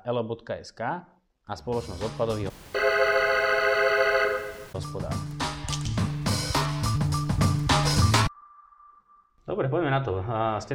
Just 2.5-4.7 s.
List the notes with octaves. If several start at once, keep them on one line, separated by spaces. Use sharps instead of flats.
G#4 C5 E5 F#6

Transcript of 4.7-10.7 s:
hospodár. Dobre, poďme na to. Ste